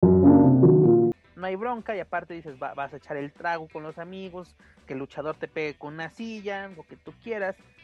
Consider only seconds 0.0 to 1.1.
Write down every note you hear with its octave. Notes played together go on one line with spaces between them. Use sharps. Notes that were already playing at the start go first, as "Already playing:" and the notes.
F#2
C#3 F#3 A#3 D4
C3
D#3 F#3
A#2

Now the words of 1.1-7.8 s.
no hay bronca y aparte dices, vas a echar el trago con los amigos, que el luchador te pegue con una silla, lo que tú quieras,